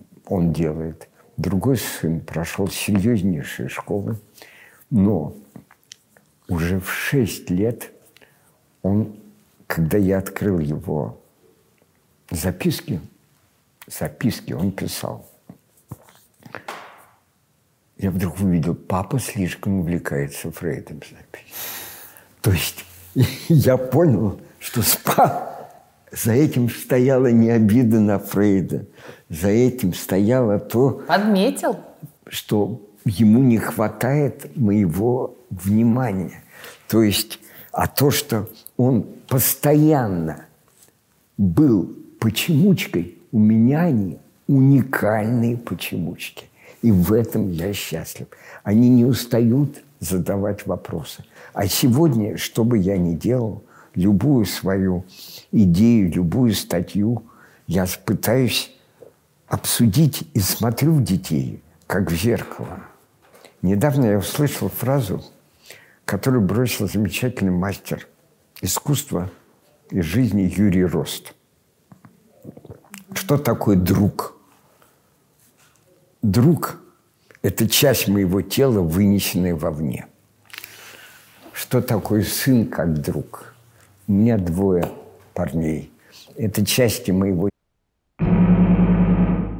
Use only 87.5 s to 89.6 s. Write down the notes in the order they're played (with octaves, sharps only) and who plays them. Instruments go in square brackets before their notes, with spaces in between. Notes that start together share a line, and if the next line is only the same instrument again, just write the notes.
[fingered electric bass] G#1 F3 F#3